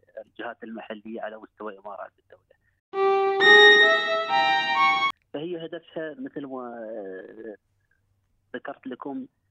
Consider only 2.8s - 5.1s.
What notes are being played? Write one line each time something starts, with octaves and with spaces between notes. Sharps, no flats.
G4
G#4 A#6
E5
G5 A#5
C#6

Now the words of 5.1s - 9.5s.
فهي هدفها مثل ما آه، ذكرت لكم